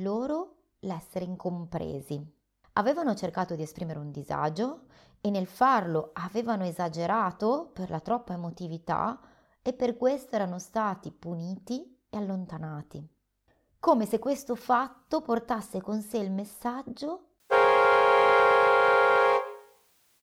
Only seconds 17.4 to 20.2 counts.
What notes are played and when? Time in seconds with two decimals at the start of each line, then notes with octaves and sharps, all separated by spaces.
17.51 G#4 A#4 C5 C#5 F5 G5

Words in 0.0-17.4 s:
loro l'essere incompresi. Avevano cercato di esprimere un disagio e nel farlo avevano esagerato per la troppa emotività e per questo erano stati puniti e allontanati. Come se questo fatto portasse con sé il messaggio